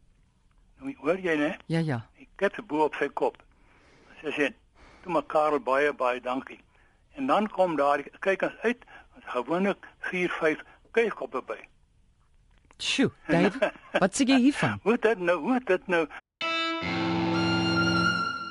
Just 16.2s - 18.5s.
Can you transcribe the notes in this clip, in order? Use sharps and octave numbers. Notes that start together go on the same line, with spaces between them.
E4
F2 A2
F6